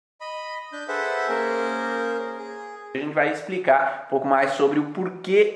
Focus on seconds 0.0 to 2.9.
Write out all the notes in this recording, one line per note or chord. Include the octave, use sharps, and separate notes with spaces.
D#5 B5
D4 G6
G#4 A4 B4 C5 E5 F#5
A#3 C#4 G#4 A#4 C5
G#4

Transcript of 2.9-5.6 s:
a gente vai explicar um pouco mais sobre o porquê